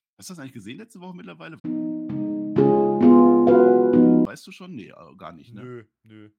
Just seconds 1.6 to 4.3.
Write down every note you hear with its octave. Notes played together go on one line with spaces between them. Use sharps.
F3 B3 D#4
C#3 G#3 D#4
C#3 G#3 C#4 F4 G#4
B3 F4 G#4
G#3 C#4 F#4 B4 F5
F3 G#3 B3 D#4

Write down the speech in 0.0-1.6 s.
Hast du das eigentlich gesehen letzte Woche mittlerweile?